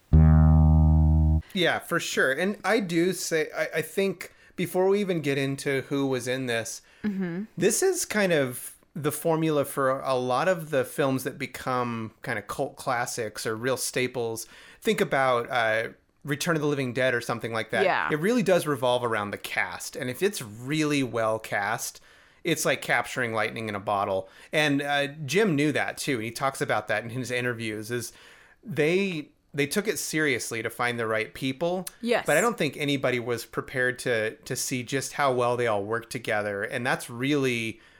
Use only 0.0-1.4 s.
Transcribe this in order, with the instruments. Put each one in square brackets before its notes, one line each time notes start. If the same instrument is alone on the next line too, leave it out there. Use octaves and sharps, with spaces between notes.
[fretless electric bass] D#2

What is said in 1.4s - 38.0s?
Yeah, for sure. And I do say, I, I think before we even get into who was in this, mm-hmm. this is kind of the formula for a lot of the films that become kind of cult classics or real staples. Think about uh, Return of the Living Dead or something like that. Yeah. It really does revolve around the cast. And if it's really well cast, it's like capturing lightning in a bottle. And uh, Jim knew that too. And he talks about that in his interviews. Is they they took it seriously to find the right people. Yes. But I don't think anybody was prepared to to see just how well they all work together. And that's really